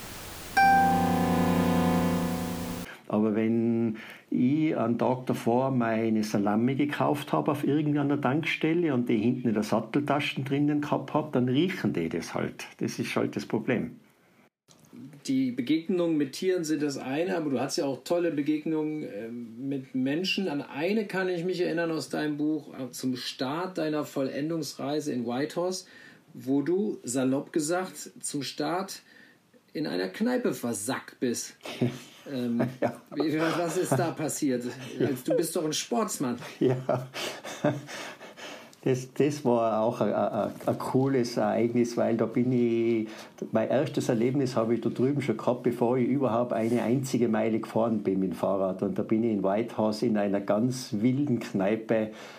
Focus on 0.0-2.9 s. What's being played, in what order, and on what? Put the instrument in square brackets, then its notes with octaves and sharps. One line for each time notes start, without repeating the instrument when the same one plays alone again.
[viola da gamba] F#2 F3 B3 [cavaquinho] G5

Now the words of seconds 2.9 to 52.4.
Aber wenn ich einen Tag davor meine Salami gekauft habe auf irgendeiner Tankstelle und die hinten in der Satteltaschen drinnen gehabt habe, dann riechen die das halt. Das ist halt das Problem. Die Begegnungen mit Tieren sind das eine, aber du hast ja auch tolle Begegnungen äh, mit Menschen. An eine kann ich mich erinnern aus deinem Buch äh, zum Start deiner Vollendungsreise in Whitehorse wo du, salopp gesagt, zum Start in einer Kneipe versackt bist. ähm, ja. Was ist da passiert? Ja. Du bist doch ein Sportsmann. Ja. Das, das war auch ein, ein, ein, cooles Ereignis, weil da bin ich, mein erstes Erlebnis habe ich da drüben schon gehabt, bevor ich überhaupt eine einzige Meile gefahren bin mit dem Fahrrad. Und da bin ich in Whitehouse in einer ganz wilden Kneipe